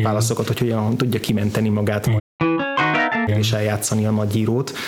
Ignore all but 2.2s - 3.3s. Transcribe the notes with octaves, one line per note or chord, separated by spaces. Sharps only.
E3
C#4
D#3 D#4 F#4 C5 C6
B3 D#4 A#4 E5 F5
A#3 A4 E5 F5 A5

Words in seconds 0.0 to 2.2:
válaszokat, hogy hogyan tudja kimenteni magát, Igen.